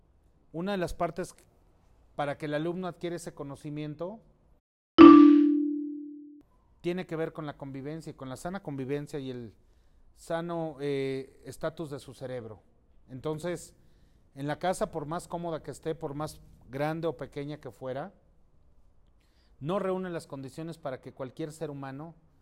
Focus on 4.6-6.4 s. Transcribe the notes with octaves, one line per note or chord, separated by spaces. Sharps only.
D4 E4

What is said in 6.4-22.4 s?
tiene que ver con la convivencia y con la sana convivencia y el sano eh, estatus de su cerebro. Entonces, en la casa, por más cómoda que esté, por más grande o pequeña que fuera, no reúne las condiciones para que cualquier ser humano